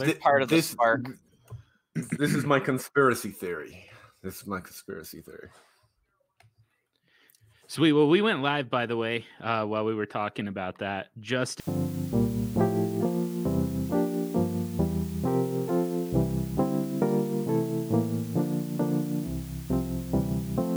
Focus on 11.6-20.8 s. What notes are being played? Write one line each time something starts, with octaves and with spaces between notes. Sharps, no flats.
G2 D3 F3 C4
C2 A#2 G3 A#3
A2 F3 A3 E4 G4
F3 A#3 F4
E2 C3 E3 G3 C4
F3 A#3 D4 G4
G2 F3 A#3
E2 E3 G3
C3 F3 C4 G4 A#4
F3 C4 F4 A4
C2 C3 E3 G3
D3 G3 C4 E4
D3 G3 A#3 F4 A#4
C3 E3 A3 E4 A4
A2 E3 A#3
D3 F3 A#3 D4
D3 F3 A#3 D4
C2 C3 E3
C2 C3 F3 C4
D2 C3 E3 G3
F3 A3 C4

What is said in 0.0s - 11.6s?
thi- Part of the this spark. This is my conspiracy theory. This is my conspiracy theory. Sweet. Well, we went live, by the way, uh, while we were talking about that, just